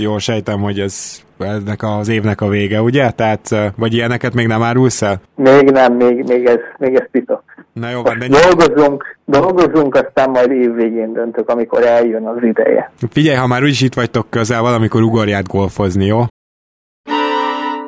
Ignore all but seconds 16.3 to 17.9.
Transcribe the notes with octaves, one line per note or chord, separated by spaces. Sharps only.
C4 D4 A4 D5 A#5 B5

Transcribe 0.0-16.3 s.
Jól sejtem, hogy ez ennek az évnek a vége, ugye? Tehát, vagy ilyeneket még nem árulsz el? Még nem, még, még, ez, még ez titok. Na jó van, de Dolgozunk, dolgozunk, aztán majd év végén döntök, amikor eljön az ideje. figyelj, ha már úgyis itt vagytok közel, valamikor ugorját golfozni, jó?